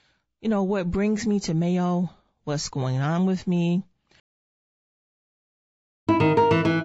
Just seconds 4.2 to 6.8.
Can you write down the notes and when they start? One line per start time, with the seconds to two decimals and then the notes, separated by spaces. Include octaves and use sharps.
6.08 E4
6.20 D#3
6.37 A#4
6.51 E3
6.65 E3